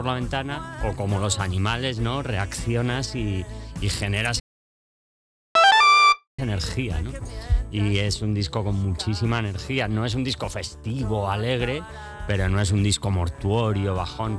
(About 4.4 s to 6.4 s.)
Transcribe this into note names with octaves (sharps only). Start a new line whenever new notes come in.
E5
G5
A5
D6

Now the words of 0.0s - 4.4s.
la ventana, o como los animales, ¿no? reaccionas y, y generas